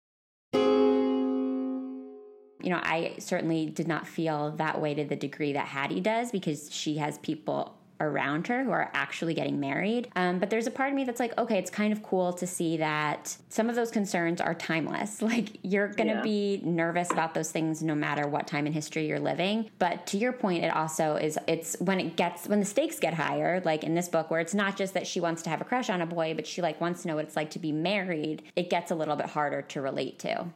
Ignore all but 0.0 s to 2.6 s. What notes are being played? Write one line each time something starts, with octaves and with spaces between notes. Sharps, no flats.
C4 F#4 G#4